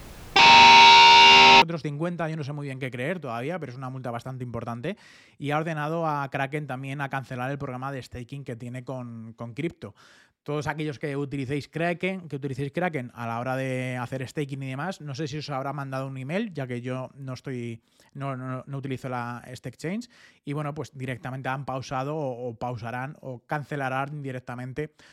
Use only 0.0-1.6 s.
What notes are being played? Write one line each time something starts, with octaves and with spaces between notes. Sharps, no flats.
G4 A#4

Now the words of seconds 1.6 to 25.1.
otros 50, yo no sé muy bien qué creer todavía, pero es una multa bastante importante. Y ha ordenado a Kraken también a cancelar el programa de staking que tiene con, con cripto todos aquellos que utilicéis Kraken, que utilicéis Kraken a la hora de hacer staking y demás, no sé si os habrá mandado un email, ya que yo no estoy, no, no, utilizo la, este exchange, y bueno, pues directamente han pausado o, pausarán o cancelarán directamente